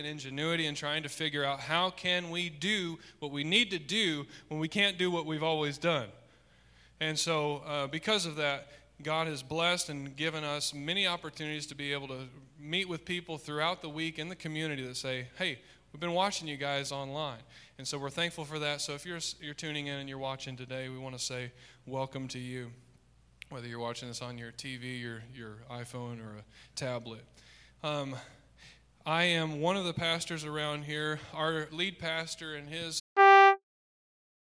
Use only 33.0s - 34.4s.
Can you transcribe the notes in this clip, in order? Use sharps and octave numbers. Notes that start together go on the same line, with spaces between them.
G4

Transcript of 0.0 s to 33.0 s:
and ingenuity and trying to figure out how can we do what we need to do when we can't do what we've always done. And so, uh, because of that, God has blessed and given us many opportunities to be able to meet with people throughout the week in the community that say, hey, we've been watching you guys online. And so we're thankful for that. So if you're, you're tuning in and you're watching today, we want to say welcome to you whether you're watching this on your TV, your, your iPhone, or a tablet. Um, I am one of the pastors around here. Our lead pastor and his